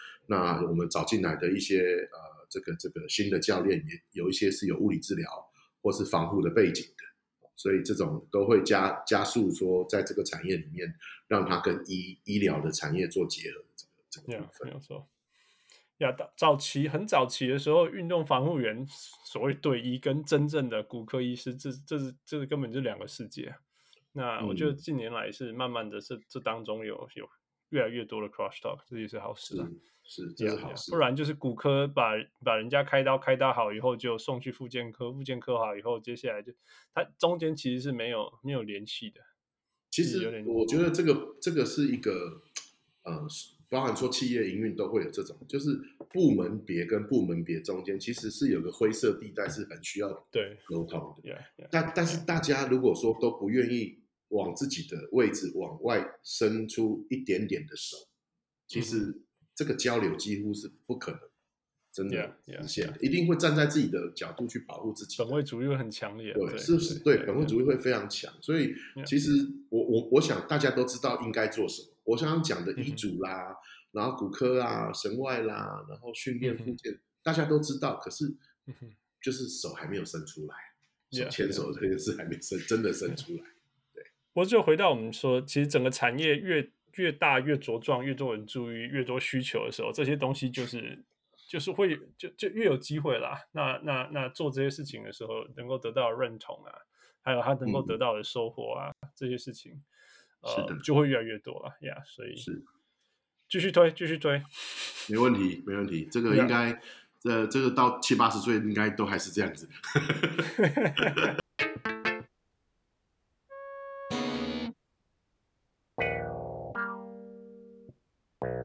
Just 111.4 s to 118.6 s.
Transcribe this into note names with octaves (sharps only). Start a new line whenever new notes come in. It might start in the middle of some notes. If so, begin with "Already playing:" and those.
D#4 E4 G#4 A4 C#5 D#5
A3 E4
A3 F4 A4 C5 E5
C#5
C#3 A#3 B3 D#4
A#1 D#2 B4 F#5
G3 A#3
B1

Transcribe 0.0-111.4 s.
那我们找进来的一些呃，这个这个新的教练，也有一些是有物理治疗或是防护的背景的，所以这种都会加加速说，在这个产业里面，让它跟医医疗的产业做结合这个这个部分。Yeah, 没有错。呀，早期很早期的时候，运动防护员所谓队医跟真正的骨科医师，这这是这是根本就两个世界。那我觉得近年来是慢慢的这，这这当中有有 越来越多的 cross talk，这也是好事啊。是，是这是好事。不然就是骨科把把人家开刀开刀好以后，就送去复健科，复健科好以后，接下来就它中间其实是没有没有联系的。其实我觉得这个这个是一个呃。包含说企业营运都会有这种，就是部门别跟部门别中间其实是有个灰色地带，是很需要对沟通的。Yeah, yeah, 但但是大家如果说都不愿意往自己的位置往外伸出一点点的手，其实这个交流几乎是不可能。真的一定会站在自己的角度去保护自己。本位主义会很强烈，对，是不是？对，本位主义会非常强。所以，其实我我我想大家都知道应该做什么。我想讲的医嘱啦，然后骨科啊、神外啦，然后训练附件，大家都知道。可是，就是手还没有伸出来，手牵手这件事还没伸，真的伸出来。对，我就回到我们说，其实整个产业越越大、越茁壮、越多人注意、越多需求的时候，这些东西就是。就是会就就越有机会啦，那那那做这些事情的时候，能够得到认同啊，还有他能够得到的收获啊，嗯、这些事情，呃，就会越来越多了呀。Yeah, 所以是 继续推，继续推，没问题，没问题。这个应该，这 Yeah. 这个到七八十岁应该都还是这样子。